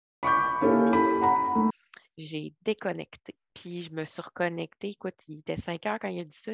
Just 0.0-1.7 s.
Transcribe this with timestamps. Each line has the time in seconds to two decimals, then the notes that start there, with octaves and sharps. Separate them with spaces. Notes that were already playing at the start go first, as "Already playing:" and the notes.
0.23 B5 C#6 D6 G6
0.61 A#3 C#4 E4 G4 A4
0.93 B5
1.22 F#5 A#5 B5
1.55 A3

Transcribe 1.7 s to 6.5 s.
j'ai déconnecté. Puis je me suis reconnectée. Écoute, il était 5 heures quand il a dit ça.